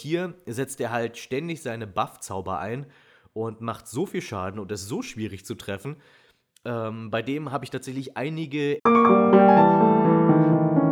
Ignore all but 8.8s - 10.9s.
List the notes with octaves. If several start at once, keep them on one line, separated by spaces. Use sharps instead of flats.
A#3 D6
C#6
G3 D6
G3
G5
G#5
E3 A5
A3
E3
D#3
D#3
C#4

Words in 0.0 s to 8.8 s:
hier setzt er halt ständig seine Buff-Zauber ein und macht so viel Schaden und ist so schwierig zu treffen, ähm, bei dem habe ich tatsächlich einige